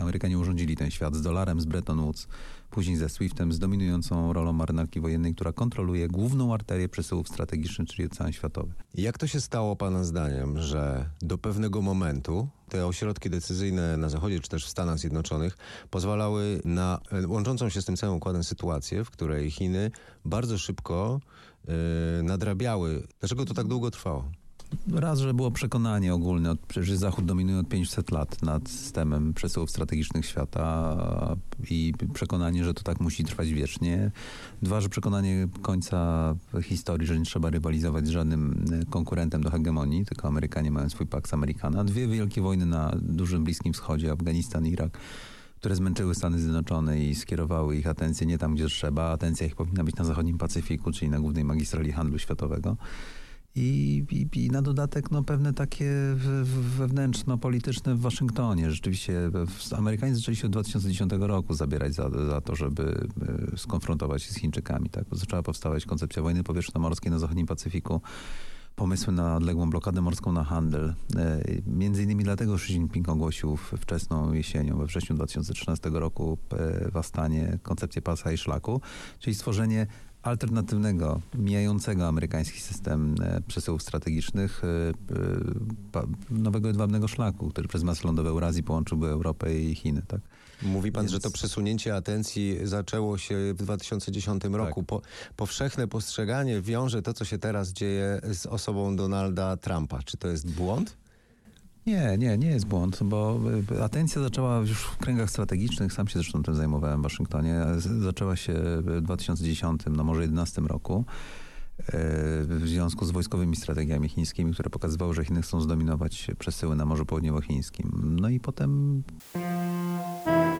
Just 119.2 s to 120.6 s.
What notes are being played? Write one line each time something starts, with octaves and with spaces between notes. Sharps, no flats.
F3
F1 E3 E4